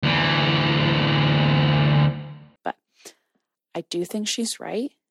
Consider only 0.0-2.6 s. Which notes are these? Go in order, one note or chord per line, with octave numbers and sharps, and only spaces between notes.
D2 E3